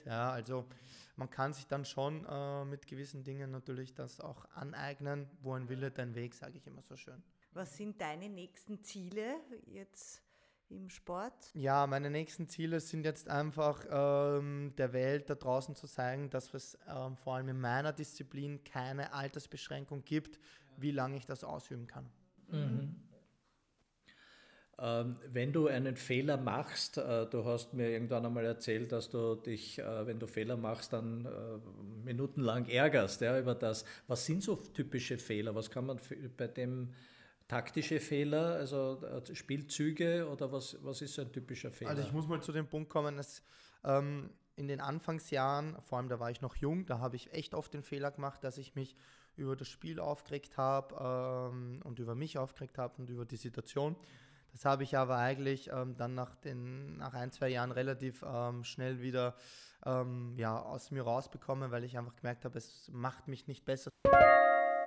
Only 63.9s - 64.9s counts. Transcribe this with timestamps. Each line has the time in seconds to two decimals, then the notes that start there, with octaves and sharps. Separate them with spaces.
64.05 C#5
64.13 F5
64.21 D#5